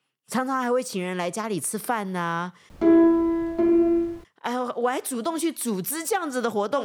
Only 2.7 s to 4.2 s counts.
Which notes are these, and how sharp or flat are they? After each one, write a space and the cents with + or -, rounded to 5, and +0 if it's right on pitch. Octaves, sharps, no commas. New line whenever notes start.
E4 +15
E4 +45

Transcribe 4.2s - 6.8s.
哎呦，我还主动去组织这样子的活动。